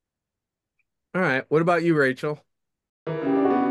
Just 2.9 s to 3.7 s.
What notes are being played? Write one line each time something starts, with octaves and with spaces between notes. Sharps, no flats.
E3 A#4
C#3 G4
D4
F#4
B3